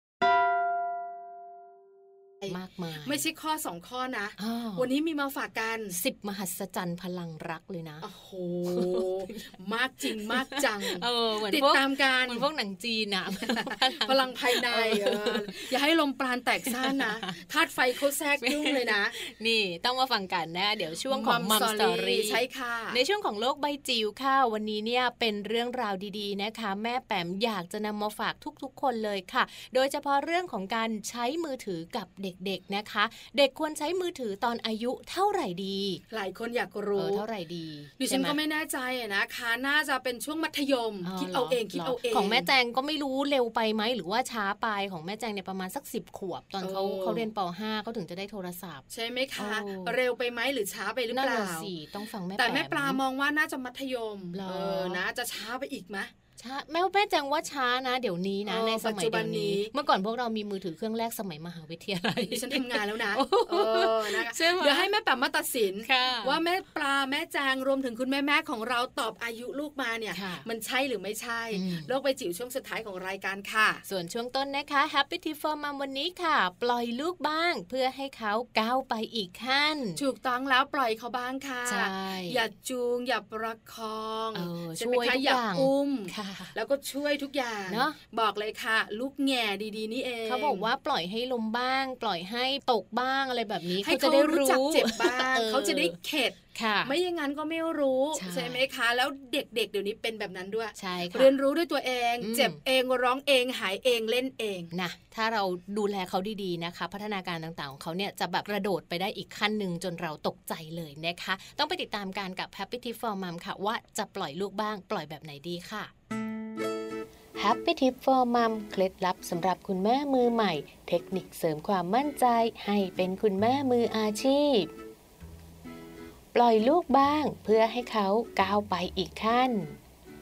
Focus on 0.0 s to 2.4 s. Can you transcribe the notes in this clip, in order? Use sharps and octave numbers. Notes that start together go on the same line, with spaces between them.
G4 F5 B5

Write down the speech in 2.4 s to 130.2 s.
มากมายไม่ใช่ข้อสองข้อนะอ้าววันนี้มีมาฝากกันสิบมหัศจรรย์พลังรักเลยนะโอ้โหมากจริงมากจังเออเหมือนติดพวกตามกันเหมือนพวกหนังจีนอะพลังภายในเอออย่าให้ลมปราณแตกซ่านนะธาตุไฟเขาแทรกยุ่งเลยนะนี่ต้องมาฟังกันนะเดี๋ยวช่วงของมัมสตอรี่ใช่ค่ะ ในช่วงของโลกใบจิ๋วค่ะ วันนี้เนี่ยเป็นเรื่องราวดีๆนะคะ แม่แปมอยากจะนำมาฝากทุกๆ คนเลยค่ะโดยเฉพาะเรื่องของการใช้มือถือกับเด็กๆนะคะเด็กควรใช้มือถือตอนอายุเท่าไหร่ดีหลายคนอยากเอรู้อเท่าไหร่ดี ดิฉันใช่หก็ไม่แน่ใจอะนะคะน่าจะเป็นช่วงมัธยม คิดเอาเองคิดเอาเองของแม่แจงก็ไม่รู้เร็วไปไหมหรือว่าช้าไปของแม่แจงเนี่ยประมาณสักสิบขวบ ตอนเขาโอ้เขาเรียนป .5 เขาถึงจะได้โทรศัพท์ใช่ไหมคะโอ้เร็วไปไหมหรือช้าไปหรือนั่นเปล่าน่ะสิต้องฟังแม่แต่แม่มปลามองว่าน่าจะมัธยมหรอเออนะจะช้าไปอีกไหม ช้าแม่แม่แจงว่าช้านะ เดี๋ยวนี้นะเออในสมัยปัจจุบัเดี๋นยวนี้นี้ เมื่อก่อนพวกเรามีมือถือเครื่องแรกสมัยมหาวิทยาลัยดิฉันทำงานแล้วนะโอ้โหเอ อนะคะใช่ไหมเดี๋ยวให้แม่แปมมาตัดสินค่ะว่าแม่ปลาแม่แจงรวมถึงคุณแม่แม่ของเราตอบอายุลูกมาเนี่ยค่ะมันใช่หรือไม่ใช่อืมโลกใบจิ๋วช่วงสุดท้ายของรายการค่ะ ส่วนช่วงต้นนะคะ Happy Tip for Mom วันนี้ค่ะ ปล่อยลูกบ้าง เพื่อให้เขาก้าวไปอีกขั้นถูกต้องแล้วปล่อยเขาบ้างค่ะใช่อย่าจูงอย่าประคองเออใช่ไหมช่วยคะทุกอย่าอย่างอุ้มค่ะแล้วก็ช่วยทุกอย่างเนอะบอกเลยค่ะ ลูกแง่ ดีๆนี่เองเขาบอกว่าปล่อยให้ลมบ้าง ปล่อยให้ตกบ้างอะไรแบบนี้ให้เขาจะเขาได้รู้รู้จักเจ็บบ้างออเขาจะได้เข็ดค่ะไม่อย่างนั้นก็ไม่รู้ใช่ไหมคะ แล้วเด็กๆเดี๋ยวนี้เป็นแบบนั้นด้วยใช่ค่ะเรียนรู้ด้วยตัวเองอืมเจ็บเองร้องเองหายเองเล่นเองนะถ้าเรา ดูแลเขาดีๆนะคะ พัฒนาการต่างๆของเขาเนี่ยจะแบบกระโดดไปได้อีกขั้นหนึ่งจนเราตกใจเลยนะคะ ต้องไปติดตามการกับ Happy Tip for Mom ค่ะ ว่าจะปล่อยลูกบ้าง ปล่อยแบบไหนดีค่ะ Happy Tip for Mom เคล็ดลับสำหรับคุณแม่มือใหม่ เทคนิคเสริมความมั่นใจให้เป็นคุณแม่มืออาชีพปล่อยลูกบ้างเพื่อให้เขาก้าวไปอีกขั้น